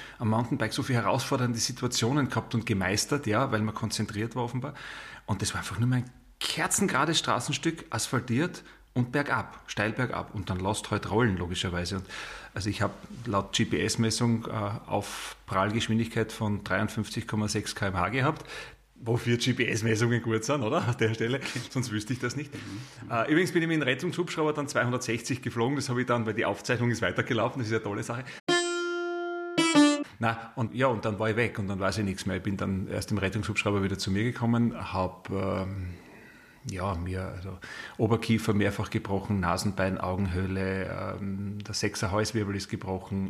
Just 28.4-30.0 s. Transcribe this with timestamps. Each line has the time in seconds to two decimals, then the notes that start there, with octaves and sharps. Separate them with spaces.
28.48 F4
29.58 E4
29.75 D4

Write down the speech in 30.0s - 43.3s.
Na, und ja, und dann war ich weg und dann weiß ich nichts mehr. Ich bin dann erst im Rettungshubschrauber wieder zu mir gekommen, habe ähm, ja, mir also Oberkiefer mehrfach gebrochen, Nasenbein, Augenhöhle, ähm, der Sechser Halswirbel ist gebrochen